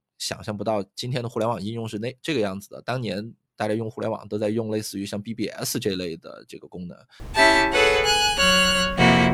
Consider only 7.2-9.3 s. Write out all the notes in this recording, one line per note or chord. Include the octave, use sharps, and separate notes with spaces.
C#4 E4 G4 E5 A5
G#4 A4 B4 C#5 F#5
G#5 F#6
F#3 C#5 F6 F#6
F2 C3 A#3 E4 F#4